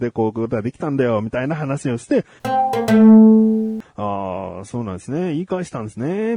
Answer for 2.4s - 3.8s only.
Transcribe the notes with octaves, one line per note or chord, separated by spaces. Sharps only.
C4
A#3
A3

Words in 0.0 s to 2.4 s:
で、こういうことができたんだよ。みたいな話をして、